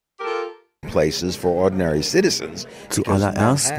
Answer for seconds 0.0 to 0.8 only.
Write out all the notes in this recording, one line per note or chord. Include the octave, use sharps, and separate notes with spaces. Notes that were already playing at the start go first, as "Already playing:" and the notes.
F4 G4 A4 A#4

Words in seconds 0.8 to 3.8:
places for ordinary citizens. Zuallererst